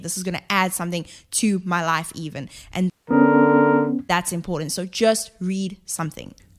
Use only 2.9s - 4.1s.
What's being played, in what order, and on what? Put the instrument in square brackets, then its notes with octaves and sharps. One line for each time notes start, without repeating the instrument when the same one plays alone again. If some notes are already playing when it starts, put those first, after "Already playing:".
[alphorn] D3 [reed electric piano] B3 C#4 [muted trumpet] A#4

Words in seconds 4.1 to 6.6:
that's important. So just read something.